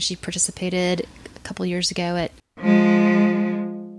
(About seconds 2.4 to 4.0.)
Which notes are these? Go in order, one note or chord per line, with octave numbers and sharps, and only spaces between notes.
F3 G#3